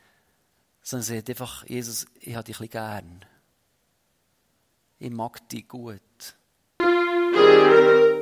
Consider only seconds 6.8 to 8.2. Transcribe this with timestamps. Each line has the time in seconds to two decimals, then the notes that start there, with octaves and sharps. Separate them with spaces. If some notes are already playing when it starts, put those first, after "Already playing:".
Already playing: F4
7.34 D#3 G3 C4 G#4
7.70 A#4